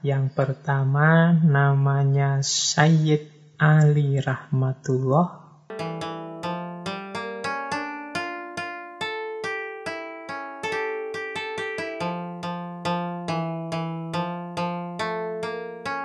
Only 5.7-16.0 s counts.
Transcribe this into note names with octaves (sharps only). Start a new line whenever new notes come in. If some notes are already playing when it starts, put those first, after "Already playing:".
Already playing: G3 A3
E3
E3
F3
G3
A#3
C#4
D4
F4
F4
A4
G4
E4
C#4
A4
G4
G4
A4
G4
E4
F3
F3
F3
E3
E3
F3
F3
A3
A#3
C#4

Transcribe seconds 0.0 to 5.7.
yang pertama namanya Sayyid Ali Rahmatullah,